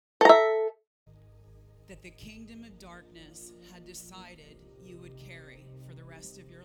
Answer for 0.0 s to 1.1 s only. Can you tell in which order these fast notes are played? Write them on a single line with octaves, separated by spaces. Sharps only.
A4 A#5 E5